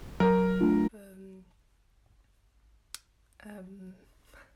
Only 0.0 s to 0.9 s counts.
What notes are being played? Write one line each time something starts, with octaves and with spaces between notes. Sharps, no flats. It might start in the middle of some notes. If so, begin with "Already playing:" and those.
F#3 A#4
A3 D4 F4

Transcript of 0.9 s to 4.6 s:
Euh, euh,